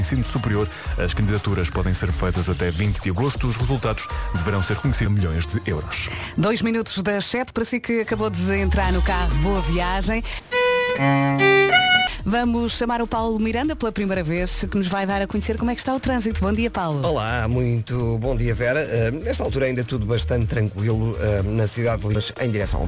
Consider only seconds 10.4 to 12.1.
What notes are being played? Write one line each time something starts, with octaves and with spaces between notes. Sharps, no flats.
B4
C#3
G4
F#5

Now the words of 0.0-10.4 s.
ensino superior. As candidaturas podem ser feitas até 20 de agosto. Os resultados deverão ser conhecidos milhões de euros. Dois minutos das sete, para si que acabou de entrar no carro, boa viagem.